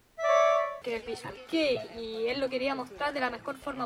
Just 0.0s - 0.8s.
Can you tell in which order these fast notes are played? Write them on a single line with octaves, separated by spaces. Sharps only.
E5 D5 C#5